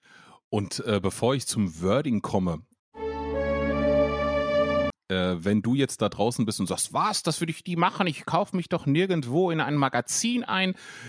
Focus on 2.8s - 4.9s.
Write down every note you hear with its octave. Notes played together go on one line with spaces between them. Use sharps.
D2 D3 A3 C#4 A4
C#5
D5
E2 D3 A3 C#4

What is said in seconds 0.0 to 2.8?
Und äh, bevor ich zum Wording komme,